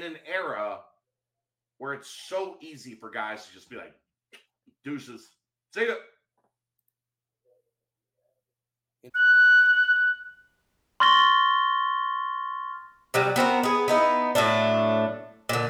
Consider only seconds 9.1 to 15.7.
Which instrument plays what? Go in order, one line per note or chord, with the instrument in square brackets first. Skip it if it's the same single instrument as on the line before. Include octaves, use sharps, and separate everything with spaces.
[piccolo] F#6
[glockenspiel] C6 C#6 F6 A6 A#6 G7
[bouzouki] C3 F#3 G3
B3 C4 F#4 A#4
B3 G#4
B3 D#4 E4
A2 F#3 A3 D4
A#2 D3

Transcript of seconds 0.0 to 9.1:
an era where it's so easy for guys to just be like deuces see ya You